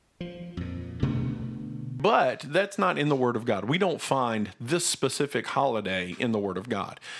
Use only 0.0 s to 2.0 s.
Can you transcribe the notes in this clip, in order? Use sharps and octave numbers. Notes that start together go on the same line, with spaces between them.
F3
F2 A#2
B2 D3 A3 B3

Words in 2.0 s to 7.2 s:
But that's not in the Word of God. We don't find this specific holiday in the Word of God.